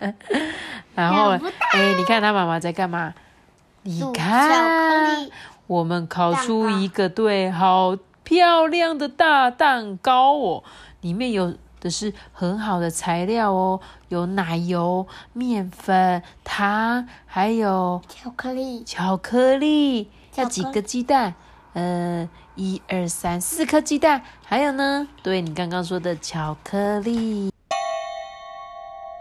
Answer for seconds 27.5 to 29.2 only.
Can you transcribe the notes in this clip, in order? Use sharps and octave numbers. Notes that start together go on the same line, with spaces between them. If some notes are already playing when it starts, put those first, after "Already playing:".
E5 F5 G5 C#6